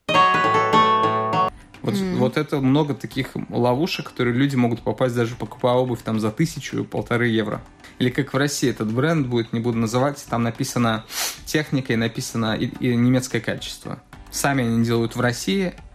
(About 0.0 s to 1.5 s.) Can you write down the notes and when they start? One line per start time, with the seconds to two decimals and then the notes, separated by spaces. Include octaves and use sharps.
0.09 D#5
0.14 F#3 C#5
0.34 B4
0.44 A2
0.54 A4
0.73 A3 A4
1.03 A2
1.33 F#3